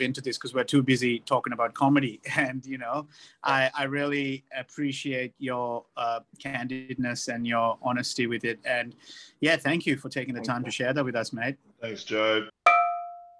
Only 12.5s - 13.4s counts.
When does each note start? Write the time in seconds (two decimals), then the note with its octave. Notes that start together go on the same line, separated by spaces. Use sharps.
12.66 F5 D#6 E6 D7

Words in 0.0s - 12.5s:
into this because we're too busy talking about comedy. And, you know, I, I really appreciate your uh, candidness and your honesty with it. And yeah, thank you for taking the time to share that with us, mate. Thanks, Joe.